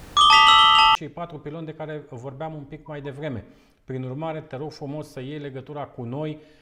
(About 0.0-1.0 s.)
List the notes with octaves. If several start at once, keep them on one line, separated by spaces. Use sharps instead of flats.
D6 D#6 G7
A5 D#6 B6 F7
E6 F#7
G7
A5 F7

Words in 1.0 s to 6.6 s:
cei patru piloni de care vorbeam un pic mai devreme. Prin urmare, te rog frumos să iei legătura cu noi,